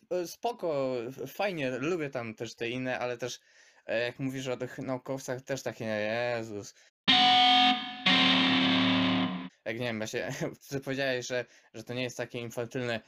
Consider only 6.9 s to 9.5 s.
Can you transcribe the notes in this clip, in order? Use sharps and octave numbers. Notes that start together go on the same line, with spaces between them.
C4 F#5
F#3 C4